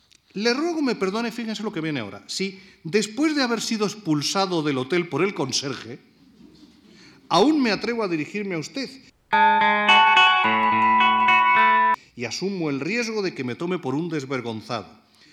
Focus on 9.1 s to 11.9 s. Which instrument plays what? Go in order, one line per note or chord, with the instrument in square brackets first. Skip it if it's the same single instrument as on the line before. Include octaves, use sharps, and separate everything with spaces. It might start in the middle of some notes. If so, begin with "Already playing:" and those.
[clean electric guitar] G#3 [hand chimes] A5
[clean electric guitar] G#3
[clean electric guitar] F#4 [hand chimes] A5
[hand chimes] G#5
[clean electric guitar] F#4
[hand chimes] G#5
[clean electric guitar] A2 [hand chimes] B5
[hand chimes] B5
[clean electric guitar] A2
[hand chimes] B5
[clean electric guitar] F#4 [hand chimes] B5
[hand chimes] B5
[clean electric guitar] F#4
[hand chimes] B5
[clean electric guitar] A3 [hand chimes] B5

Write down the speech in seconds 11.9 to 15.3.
y asumo el riesgo de que me tome por un desvergonzado.